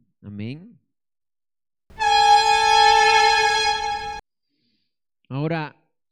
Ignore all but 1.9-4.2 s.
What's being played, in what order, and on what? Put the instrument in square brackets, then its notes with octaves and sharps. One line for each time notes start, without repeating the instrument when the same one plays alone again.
[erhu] A4 [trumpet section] G#5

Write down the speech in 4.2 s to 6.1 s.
Ahora,